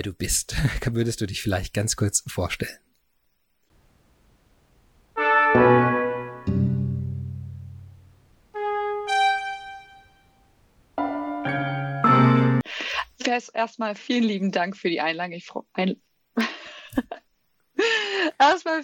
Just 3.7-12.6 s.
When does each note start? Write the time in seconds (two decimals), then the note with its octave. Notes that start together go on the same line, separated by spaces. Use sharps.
5.17 D4 A4
5.55 B2 C#4 B4
6.47 F#2 C3 G3
8.55 G#4
9.08 G5
10.98 D4 F5 B5
11.45 C#3 F5 G5 G#6 C#7
12.04 C3 G#3 A#3 C5 A5 A#5 E6 A6